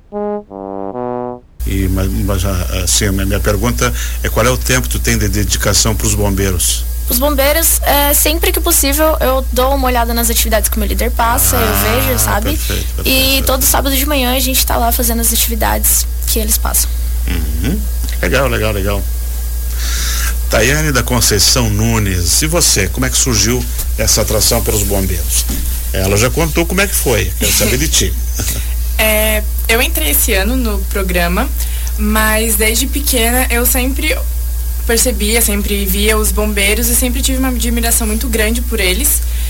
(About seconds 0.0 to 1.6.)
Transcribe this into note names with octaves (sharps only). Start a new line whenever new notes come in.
G#3
G2
B2